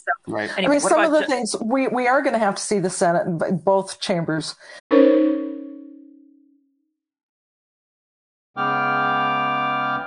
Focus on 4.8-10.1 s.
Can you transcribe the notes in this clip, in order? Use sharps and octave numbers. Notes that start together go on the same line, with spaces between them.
C#4 D#4 A#4 C5 C#5
C#3 G#3 B3 G5 D6 F6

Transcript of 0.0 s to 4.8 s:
Right. Anyway, I mean, some of the things we, we are going to have to see the Senate and both chambers